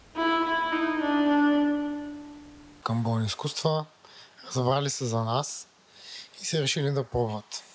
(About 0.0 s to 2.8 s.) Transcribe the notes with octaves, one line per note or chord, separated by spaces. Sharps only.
E4
E4
D#4
D4
D4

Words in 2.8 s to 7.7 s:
към бойни изкуства, разбрали се за нас и се решили да пробват.